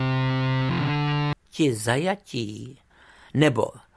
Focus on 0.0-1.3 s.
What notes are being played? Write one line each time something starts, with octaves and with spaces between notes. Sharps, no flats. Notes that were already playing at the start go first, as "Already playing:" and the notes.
Already playing: C3
F3
D3